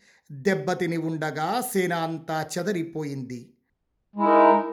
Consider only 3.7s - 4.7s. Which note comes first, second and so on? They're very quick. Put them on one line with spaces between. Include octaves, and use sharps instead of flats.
G#3 E4 D#4 A#4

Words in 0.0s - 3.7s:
దెబ్బతిని ఉండగా సేన అంతా చెదరిపోయింది.